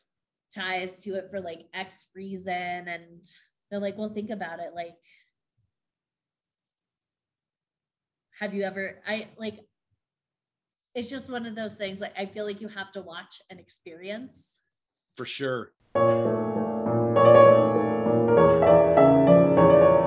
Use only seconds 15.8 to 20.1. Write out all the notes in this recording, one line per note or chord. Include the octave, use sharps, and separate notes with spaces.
A#2 C#5
A3
A3
A#2
A#2 C#5
D5
C#5
A3
A3
A#2
A#4
E2 C#5
E5
E2 D5
C#3 E5
F3 D5
E2 C#5
D5
C#5